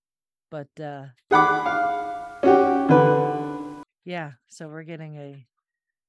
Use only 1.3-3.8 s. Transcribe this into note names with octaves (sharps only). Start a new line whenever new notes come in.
G#4 F#5 B5 D6
F5
C#4 F#4 G4
D3 B4